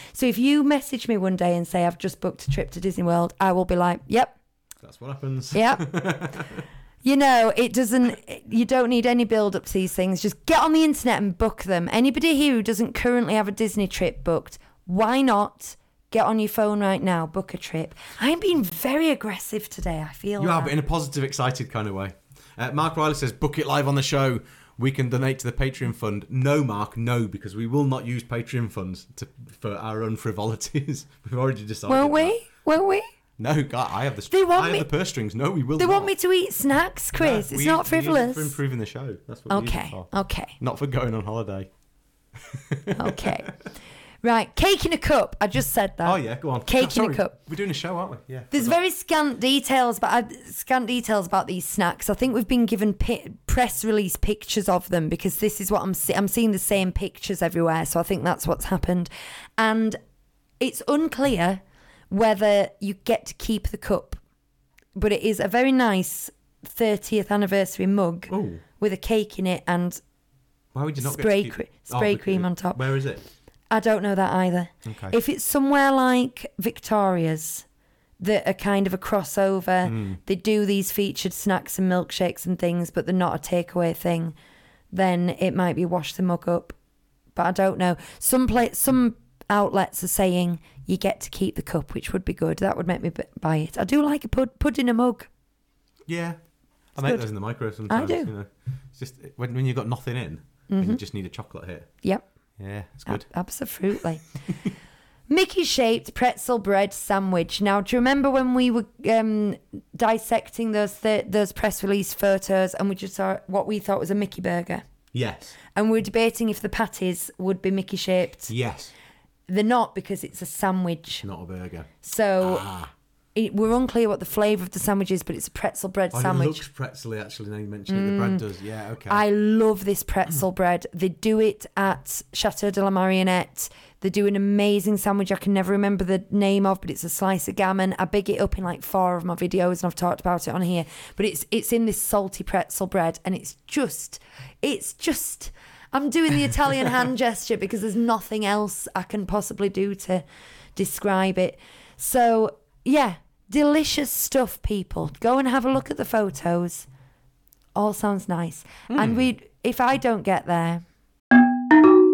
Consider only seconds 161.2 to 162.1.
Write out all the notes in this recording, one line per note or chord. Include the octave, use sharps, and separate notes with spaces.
B3
D#4
F#4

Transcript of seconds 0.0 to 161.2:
So if you message me one day and say I've just booked a trip to Disney World, I will be like, yep, That's what happens. yep. You know, it doesn't, you don't need any build up to these things. Just get on the internet and book them. Anybody here who doesn't currently have a Disney trip booked, why not get on your phone right now, book a trip. I'm being very aggressive today. I feel You are, but in a positive, excited kind of way. Uh, Mark Riley says, book it live on the show. We can donate to the Patreon fund. No, Mark, no, because we will not use Patreon funds to, for our own frivolities. We've already decided. That. we? Won't we? No, God, I have the. They want I have me- the purse strings. No, we will. They not. want me to eat snacks, Chris. No, it's we- not frivolous. for improving the show. That's what. we use it Okay. Okay. Not for going on holiday. Okay. Right. Cake in a cup. I just said that. Oh yeah, go on. Cake Oh, in a cup. We're doing a show, aren't we? Yeah. There's very scant details, but uh, scant details about these snacks. I think we've been given pi- press release pictures of them because this is what I'm see- I'm seeing the same pictures everywhere. So I think that's what's happened, and it's unclear whether you get to keep the cup, but it is a very nice 30th anniversary mug Ooh. with a cake in it, and Why would you not spray get to keep- cre- spray because- cream on top. Where is it? I don't know that either. Okay. If it's somewhere like Victoria's, that are kind of a crossover, Hmm. they do these featured snacks and milkshakes and things, but they're not a takeaway thing, then it might be wash the mug up. But I don't know. Some pla- some outlets are saying you get to keep the cup, which would be good. That would make me buy it. I do like a pud- pudding a mug. Yeah. I make good. those in the microwave sometimes. do. Mm-hmm. You know. It's just when, when you've got nothing in and you just need a chocolate hit. Yep. Yeah, it's good. absolutely. Mickey shaped pretzel bread sandwich. Now, do you remember when we were um, dissecting those th- those press release photos and we just saw what we thought was a Mickey burger? Yes. And we were debating if the patties would be Mickey shaped. Yes. They're not because it's a sandwich. Not a burger. So Ah. It, we're unclear what the flavour of the sandwich is, but it's a pretzel bread Oh, sandwich. Mm. it looks pretzely actually. Now you mention it, the bread does. Yeah. Okay. I love this pretzel bread. They do it at Chateau de la Marionette. They do an amazing sandwich I can never remember the name of, but it's a slice of gammon. I big it up in like four of my videos and I've talked about it on here. But it's it's in this salty pretzel bread and it's just it's just I'm doing the Italian hand gesture because there's nothing else I can possibly do to describe it. So yeah, delicious stuff, people. Go and have a look at the photos all sounds nice. And hmm. we, if I don't get there,